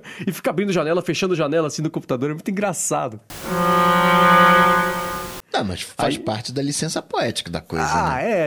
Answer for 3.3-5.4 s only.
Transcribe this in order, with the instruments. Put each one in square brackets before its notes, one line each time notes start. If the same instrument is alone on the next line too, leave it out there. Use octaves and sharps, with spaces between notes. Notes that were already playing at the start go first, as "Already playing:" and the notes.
[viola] F3 F#3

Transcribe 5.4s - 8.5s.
Ah, mas faz Aí- parte da licença poética da coisa, Ah, né?